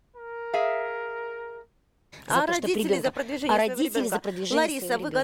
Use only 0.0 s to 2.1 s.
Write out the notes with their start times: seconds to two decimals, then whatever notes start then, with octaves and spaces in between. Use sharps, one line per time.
0.17 A#4
0.54 G#4 E5 F5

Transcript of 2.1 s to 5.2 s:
за а то, родители ребенка- за продвижение а родители ребенка? за продвижение Лариса, вы ребенка.